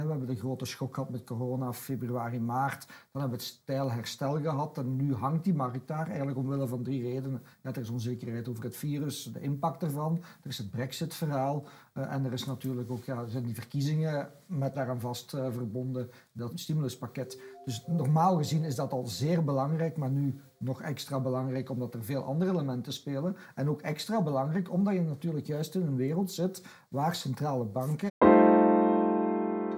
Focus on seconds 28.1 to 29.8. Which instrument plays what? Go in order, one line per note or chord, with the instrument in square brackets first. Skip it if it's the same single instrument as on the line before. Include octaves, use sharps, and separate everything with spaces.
[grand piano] G3 A3 D#4 F4 G4 C5